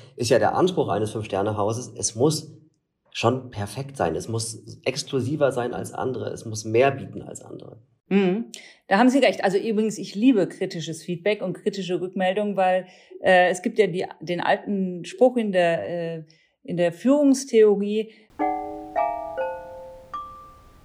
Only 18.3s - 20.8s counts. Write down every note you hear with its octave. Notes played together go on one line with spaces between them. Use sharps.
D#4 G#4 D5 F#5 G5
E5 F5 G#5 A#5 D6
C5 A5
D6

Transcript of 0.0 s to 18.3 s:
ist ja der Anspruch eines Fünf-Sterne-Hauses, es muss schon perfekt sein, es muss exklusiver sein als andere, es muss mehr bieten als andere. Mhm. Da haben Sie recht. Also übrigens, ich liebe kritisches Feedback und kritische Rückmeldungen, weil äh, es gibt ja die, den alten Spruch in der, äh, in der Führungstheorie,